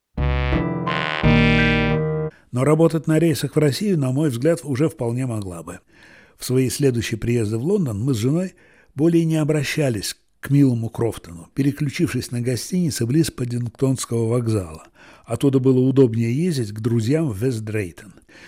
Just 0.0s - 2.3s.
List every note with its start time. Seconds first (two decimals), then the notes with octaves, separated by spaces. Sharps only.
0.18 C#2 B2
0.52 F1 D#3 D4 E4 D5
0.87 D#2 C6 C#6 F#6
1.23 A#1 D#3 G3
1.58 G6 B6
1.90 D#2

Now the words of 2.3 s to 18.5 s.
но работать на рейсах в Россию, на мой взгляд, уже вполне могла бы. В свои следующие приезды в Лондон мы с женой более не обращались к милому Крофтону, переключившись на гостиницы близ Паддингтонского вокзала. Оттуда было удобнее ездить к друзьям в Вестдрейтон.